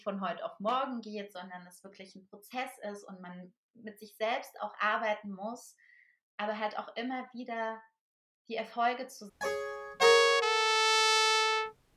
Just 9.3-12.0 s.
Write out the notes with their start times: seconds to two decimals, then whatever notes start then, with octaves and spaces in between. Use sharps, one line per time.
9.41 G#4 C#5 G#5
10.01 G#4 A#4 C#5 F#5
10.42 A4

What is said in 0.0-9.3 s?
von heute auf morgen geht, sondern es wirklich ein Prozess ist und man mit sich selbst auch arbeiten muss, aber halt auch immer wieder die Erfolge zu